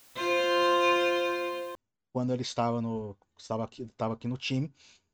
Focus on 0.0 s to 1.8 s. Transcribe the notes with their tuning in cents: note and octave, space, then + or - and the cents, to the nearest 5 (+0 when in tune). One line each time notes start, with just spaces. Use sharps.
F4 +0 C5 +0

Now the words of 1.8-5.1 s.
quando ele estava no estava aqui, estava aqui no time,